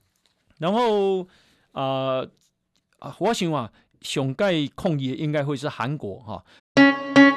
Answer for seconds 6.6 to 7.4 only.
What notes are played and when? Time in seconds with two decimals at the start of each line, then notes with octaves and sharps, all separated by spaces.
6.77 C#4
7.16 C#4